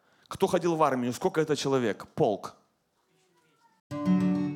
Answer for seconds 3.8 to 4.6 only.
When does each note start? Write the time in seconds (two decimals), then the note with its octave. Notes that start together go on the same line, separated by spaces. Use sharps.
3.91 D3
4.05 F#3
4.20 D3
4.35 F#4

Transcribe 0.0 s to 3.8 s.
Кто ходил в армию? Сколько это человек? Полк.